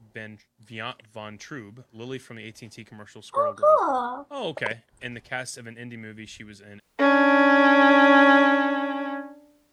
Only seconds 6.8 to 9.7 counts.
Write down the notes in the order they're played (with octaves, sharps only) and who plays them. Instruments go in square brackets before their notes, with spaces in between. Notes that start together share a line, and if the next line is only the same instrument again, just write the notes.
[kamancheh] C#4 D4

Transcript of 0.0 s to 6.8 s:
Ben Viant von Trube, Lily from the AT&T commercial Squirrel Oh, Girl. cool. Oh, okay. In the cast of an indie movie she was in.